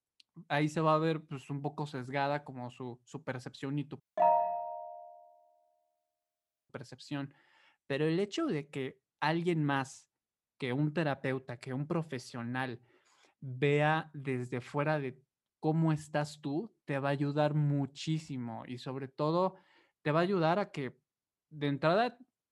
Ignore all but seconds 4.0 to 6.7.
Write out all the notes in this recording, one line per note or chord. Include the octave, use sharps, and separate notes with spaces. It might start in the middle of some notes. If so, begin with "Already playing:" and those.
D#5 F5 A#5